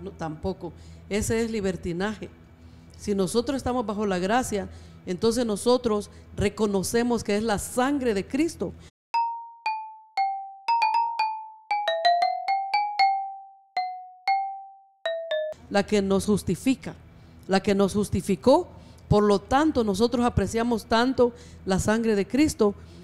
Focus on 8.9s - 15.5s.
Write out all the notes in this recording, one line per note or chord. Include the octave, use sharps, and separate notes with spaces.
A#5
A5
G5
A#5
A5
A#5
A5
G#5
E5
F5
F#5
G5
G#5
G5
F#5
G5
E5
D#5